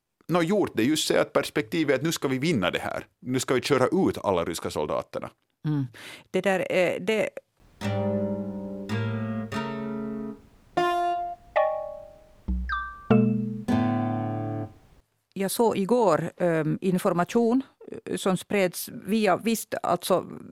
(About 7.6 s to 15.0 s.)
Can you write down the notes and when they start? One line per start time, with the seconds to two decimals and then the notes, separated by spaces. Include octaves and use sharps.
7.81 G#2 G3 D4
8.89 A2 A#3
9.52 C#3 A3 A#4
10.77 F4
11.56 D5 D#5 G5 G#5 C#6
12.48 B1
12.69 D6 G6
13.10 B2 G#3 A#3 A4 E7
13.68 A2 D3 B3